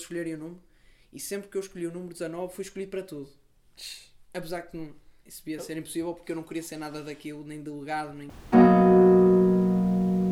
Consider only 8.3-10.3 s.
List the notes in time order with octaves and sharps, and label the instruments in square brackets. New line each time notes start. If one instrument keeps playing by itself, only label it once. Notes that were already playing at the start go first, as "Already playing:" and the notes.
[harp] B2 F#3 A#3 D#4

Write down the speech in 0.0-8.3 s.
escolherem o número. E sempre que eu escolhi o número 19, fui escolhido para tudo. Apesar que não, isso devia ser impossível porque eu não queria ser nada daquilo, nem delegado, nem.